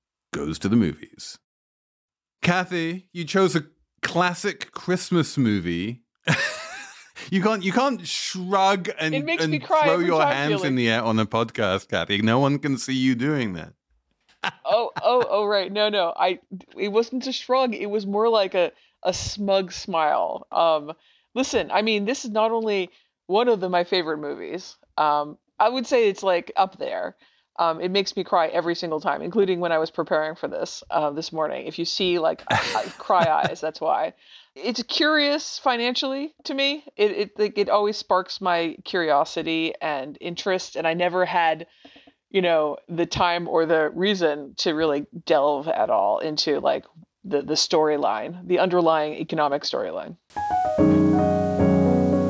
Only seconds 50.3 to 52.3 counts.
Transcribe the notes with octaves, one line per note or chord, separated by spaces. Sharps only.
G#5
F#5
D#5
F#2 D#3 G#3 C#4 D#4 C#5
F#5
D#4 D#5
F#2 D#3 G#3 C#4 D#4 C#5
B3 B4
C#4 C#5